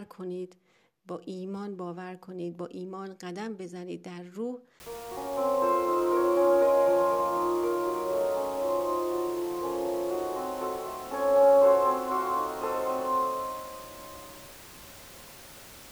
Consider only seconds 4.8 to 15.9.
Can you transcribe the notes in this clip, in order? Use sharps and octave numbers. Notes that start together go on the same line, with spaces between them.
A#3
F#4
C#4
C4
F4 A4 C5
D#4
A#4
C#5
C#4
F4 A#4 D#5
F3
A#3 F4
D#4
A#4 F5
F#3
A3 D#4
C#4
F4 C5
D#4
F#4 A4
F3
A#3 C#4 A4
A3
D#4 F#4
C4
F#4 A4
A3
C#4 A4 C#5
C#4
F#4 A4 C5
C4
F#4 C5 F5
D#4
A4 C5 D#5
C4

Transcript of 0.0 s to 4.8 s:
کنید با ایمان باور کنید با ایمان قدم بزنید در روح